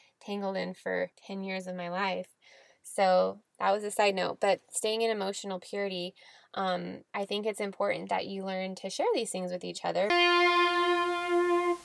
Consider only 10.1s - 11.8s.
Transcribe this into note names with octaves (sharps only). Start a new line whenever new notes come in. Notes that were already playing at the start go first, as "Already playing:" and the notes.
Already playing: F4